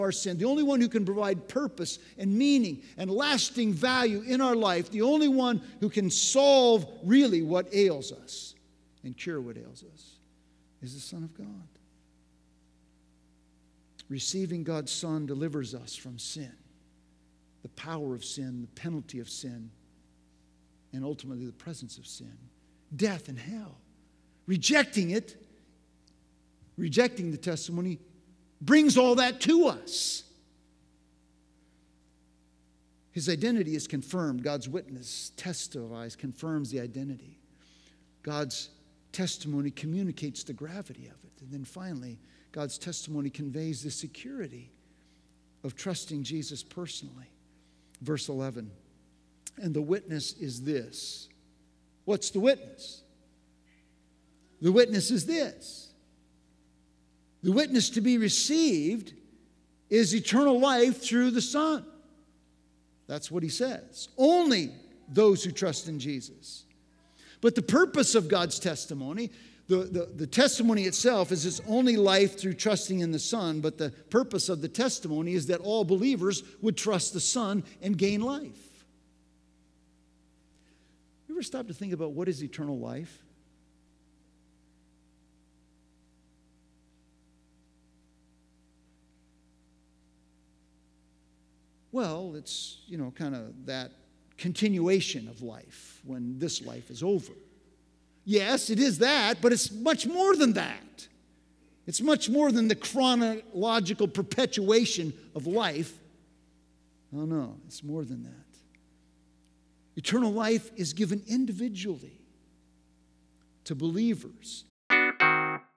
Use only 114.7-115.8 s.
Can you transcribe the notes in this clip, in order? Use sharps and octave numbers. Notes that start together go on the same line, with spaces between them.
B3 D4 F#4
D#3 C4 F#4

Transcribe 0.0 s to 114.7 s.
our sin, the only one who can provide purpose and meaning and lasting value in our life, the only one who can solve really what ails us and cure what ails us, is the Son of God. Receiving God's Son delivers us from sin, the power of sin, the penalty of sin, and ultimately the presence of sin, death and hell. Rejecting it rejecting the testimony brings all that to us. His identity is confirmed. God's witness testifies, confirms the identity. God's testimony communicates the gravity of it. And then finally, God's testimony conveys the security of trusting Jesus personally. Verse 11. And the witness is this. What's the witness? The witness is this the witness to be received is eternal life through the Son. That's what he says. Only those who trust in Jesus. But the purpose of God's testimony, the, the, the, testimony itself is its only life through trusting in the Son, but the purpose of the testimony is that all believers would trust the Son and gain life. You ever stop to think about what is eternal life? Well, it's, you know, kind of that continuation of life when this life is over. Yes, it is that, but it's much more than that. It's much more than the chronological perpetuation of life. Oh, no, it's more than that. Eternal life is given individually to believers